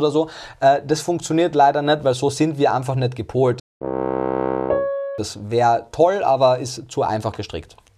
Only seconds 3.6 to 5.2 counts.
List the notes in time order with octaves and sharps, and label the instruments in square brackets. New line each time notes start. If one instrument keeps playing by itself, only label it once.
[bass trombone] C2
[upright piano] C#5